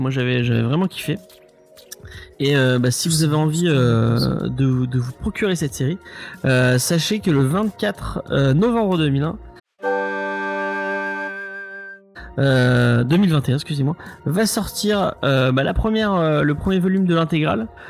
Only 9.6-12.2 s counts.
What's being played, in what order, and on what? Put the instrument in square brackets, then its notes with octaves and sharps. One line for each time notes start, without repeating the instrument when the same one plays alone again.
[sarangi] G3 [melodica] D4 [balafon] B4 G5 A5 [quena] G6